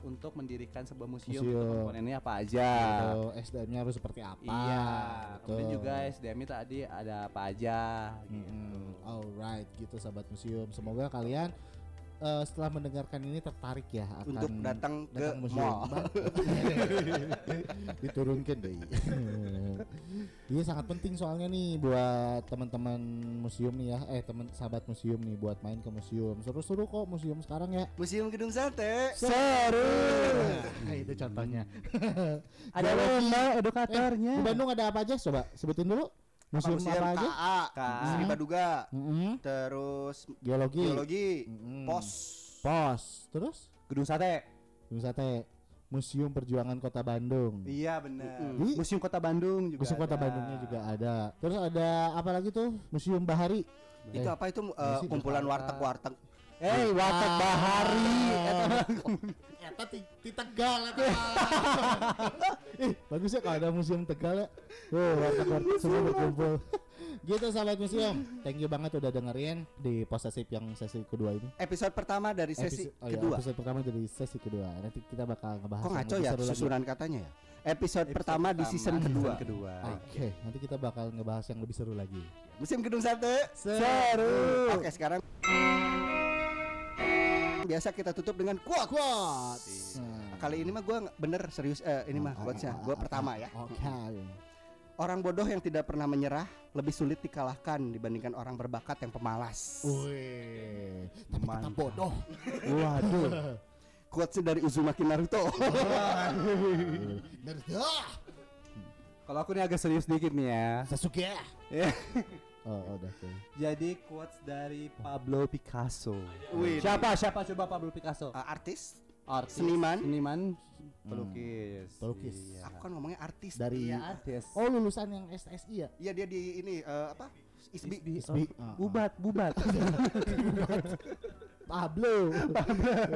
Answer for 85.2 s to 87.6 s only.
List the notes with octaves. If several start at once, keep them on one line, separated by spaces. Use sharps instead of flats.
F#3 C4 E6 C7 E7
D#4
E3 F#4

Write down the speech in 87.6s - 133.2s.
biasa kita tutup dengan quote. Quotes. Kali ini mah gue bener serius eh, ini mah quotesnya. Gue pertama ya. Oke. Orang bodoh yang tidak pernah menyerah lebih sulit dikalahkan dibandingkan orang berbakat yang pemalas. Wih, tapi kita Mantap. bodoh. Waduh. Quotesnya dari Uzumaki Naruto. Naruto. Kalau aku nih agak serius dikit nih ya. Sasuke. Ya. Oh, oh, udah oke. Jadi quotes dari Pablo Picasso. Wih. Siapa? Siapa coba Pablo Picasso? Uh, artis artis Seniman. seniman pelukis pelukis. Iya. Aku kan ngomongnya artis. Dari Iya, artis Oh, lulusan yang SSI ya? Iya dia di ini eh, apa? Isbi. Isbi. Isbi. Oh, Ah, ah. bubat bubat Pablo.